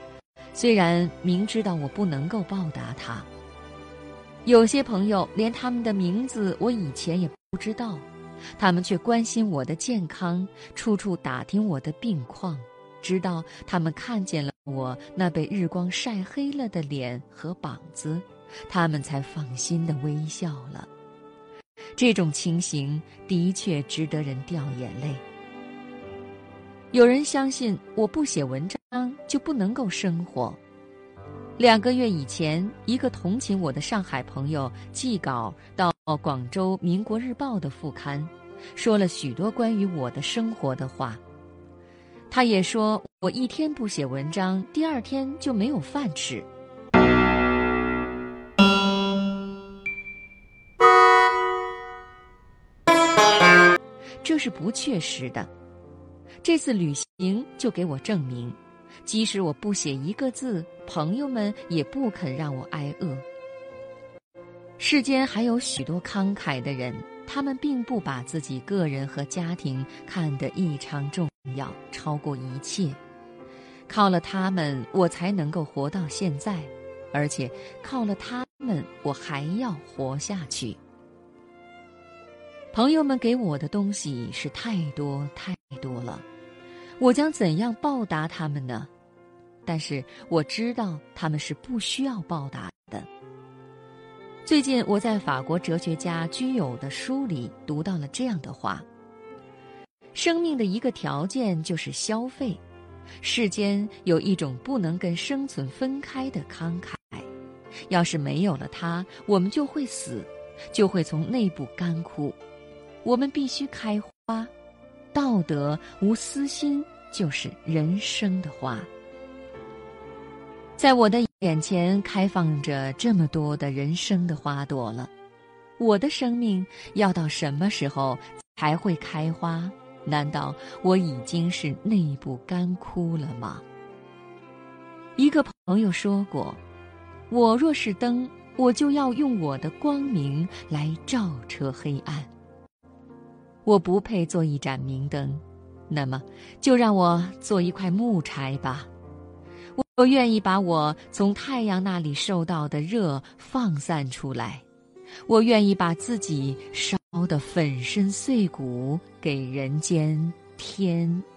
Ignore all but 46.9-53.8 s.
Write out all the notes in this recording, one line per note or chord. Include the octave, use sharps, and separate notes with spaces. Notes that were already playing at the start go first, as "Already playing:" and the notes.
B1
G3
D7
F#4 A#4 B5 C#6 D#6
E4
G#3
F3